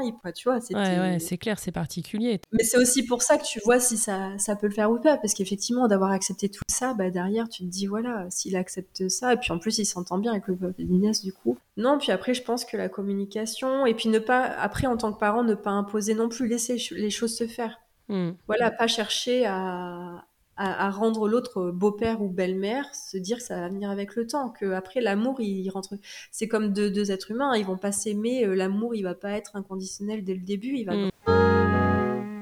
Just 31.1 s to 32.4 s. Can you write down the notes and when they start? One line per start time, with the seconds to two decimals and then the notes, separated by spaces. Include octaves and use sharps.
31.27 F#2 G#3 G#4 A#4
31.72 B2